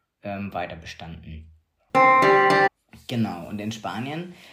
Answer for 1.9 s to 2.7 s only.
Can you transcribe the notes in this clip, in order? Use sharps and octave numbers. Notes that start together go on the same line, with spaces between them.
C4
G3
G3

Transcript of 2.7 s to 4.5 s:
Genau, und in Spanien